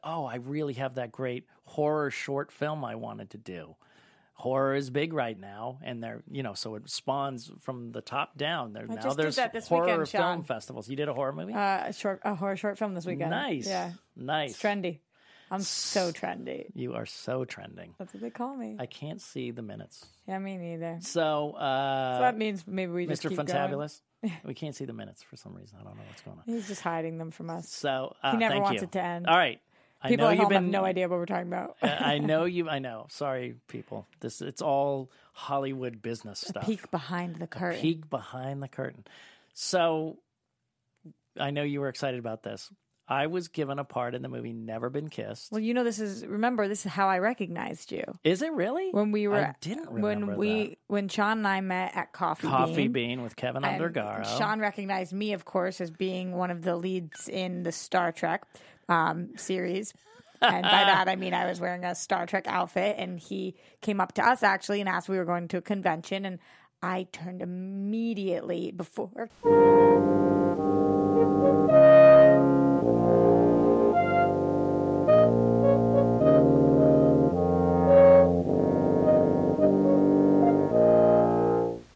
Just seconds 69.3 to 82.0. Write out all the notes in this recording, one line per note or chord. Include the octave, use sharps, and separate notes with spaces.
G#1 G2 F3 A#4
G#1 G2 D#3
A#4
C#5
C#2 C#3 F3 D#5
A#1 G#2 F3
G1 G2 F3 F5
A#1 A#2 F3 D#5
C#5
C#5
D#2 C#3 F3 D#5
D#5
F2 D#3
C#5
G1 F2 D#3
D#5
G1 G2 D#3 D#5
C#5
F5
A#1 A#2 F3 D#5